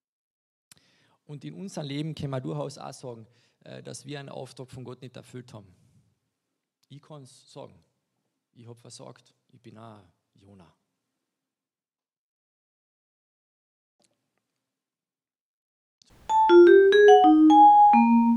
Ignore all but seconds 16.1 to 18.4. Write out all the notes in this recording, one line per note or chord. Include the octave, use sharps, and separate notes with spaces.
A5
F4
G4
G#4
F#5
D#4
G#5
A#3